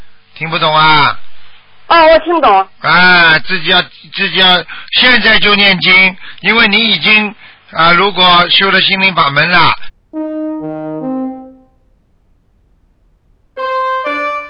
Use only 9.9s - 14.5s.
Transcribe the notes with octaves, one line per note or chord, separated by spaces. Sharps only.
D#4
D#3
C4
C5
D5